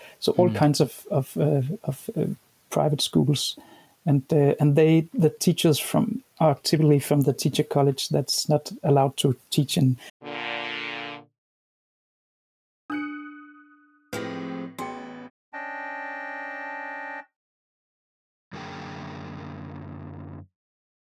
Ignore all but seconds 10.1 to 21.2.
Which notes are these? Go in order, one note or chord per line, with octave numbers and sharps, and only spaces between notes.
A#2 D3
D4 D#6 F#6 C#7
A2 F3 G#3 C4 G4 B4 A#6
A1 B3 F#4 G#4 G5
C#4 D4 D#5 G5 A5
F#2 D3 A#3 G4 G#4 G5